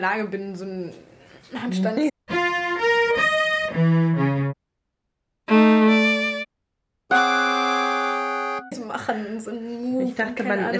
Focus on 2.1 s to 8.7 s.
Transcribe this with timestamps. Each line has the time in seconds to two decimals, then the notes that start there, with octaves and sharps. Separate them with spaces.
2.31 F4
2.80 A#4
3.17 D#5
3.72 E3
4.17 C#3
5.48 A3 D#4
5.89 D5
7.11 C4 G#4 C#5 F#5 G5 D6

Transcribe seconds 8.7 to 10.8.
zu machen. So einen Move, ich dachte, man Ahnung.